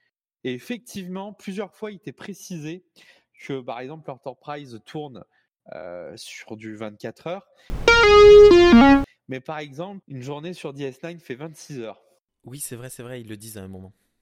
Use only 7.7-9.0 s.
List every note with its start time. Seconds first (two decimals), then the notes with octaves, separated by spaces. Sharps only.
7.88 A#4
8.03 G#4
8.51 F4
8.72 A#3
8.81 C#4